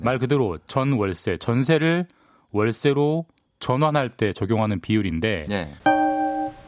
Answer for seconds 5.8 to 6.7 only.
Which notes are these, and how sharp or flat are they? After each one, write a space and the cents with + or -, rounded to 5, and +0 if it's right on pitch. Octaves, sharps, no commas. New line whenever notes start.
D#4 -25 C#5 +0 G5 +0